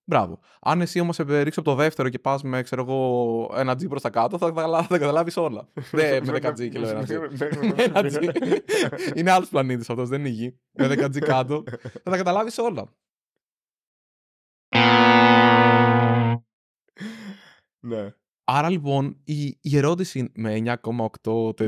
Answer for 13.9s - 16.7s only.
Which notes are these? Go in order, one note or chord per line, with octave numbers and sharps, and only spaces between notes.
A#2 B3